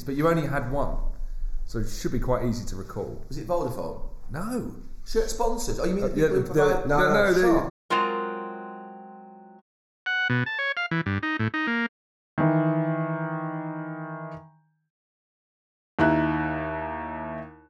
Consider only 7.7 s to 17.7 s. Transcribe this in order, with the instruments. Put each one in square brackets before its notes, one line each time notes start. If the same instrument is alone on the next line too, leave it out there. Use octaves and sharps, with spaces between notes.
[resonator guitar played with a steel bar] F#3 G#3 C4 F4 A#4
[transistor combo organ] F#5
B2
A5
C#5
F5
E3
G2
D#4
A2
D#4
A#3
[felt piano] D#3 E3
D#2 D#4 E4 F#6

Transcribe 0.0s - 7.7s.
But you only had one, so it should be quite easy to recall. Was it Vodafone? No. Shirt sponsors? Oh, you mean the Uh, yeah, the, the, no, no, Sharp.